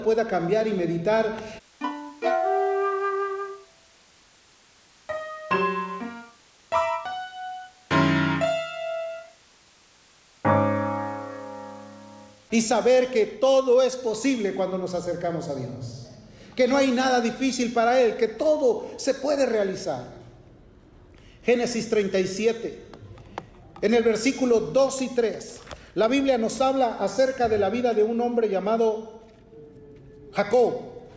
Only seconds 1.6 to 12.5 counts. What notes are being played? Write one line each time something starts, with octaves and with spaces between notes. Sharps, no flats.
D4 B5
F4 A#4 E5 F#5
G4
D#5
F#3 G3 C6 G#6 E7
A#3
E5 A#5 B5 D6 E6
F#5
F#2 D#3 G#3 C#4 E4 C6
E5 F5
G#2 C#4 D#4 D6